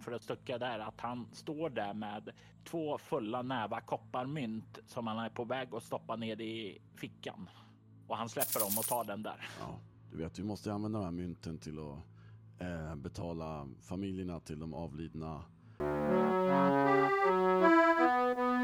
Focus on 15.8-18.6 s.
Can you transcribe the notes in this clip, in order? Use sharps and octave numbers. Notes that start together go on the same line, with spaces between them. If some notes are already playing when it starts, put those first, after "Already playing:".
Already playing: D2
F#3
C#3
G4
F#3
E4
B3
B3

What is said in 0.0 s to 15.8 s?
för att stucka där att han står där med två fulla nävar kopparmynt som han är på väg att stoppa ner i fickan. Och han släpper dem och tar den där. Ja, du vet, vi måste använda de här mynten till att eh, betala familjerna till de avlidna